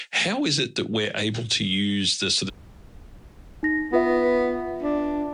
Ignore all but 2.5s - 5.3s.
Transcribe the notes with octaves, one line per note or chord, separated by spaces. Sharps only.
D#4 A#6
B3 F4 B4 E5
D4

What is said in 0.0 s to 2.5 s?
How is it that we're able to use the sort